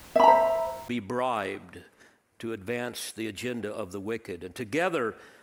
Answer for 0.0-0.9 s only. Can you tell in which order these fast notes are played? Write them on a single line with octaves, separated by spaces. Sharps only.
E5 B5 A#5 C5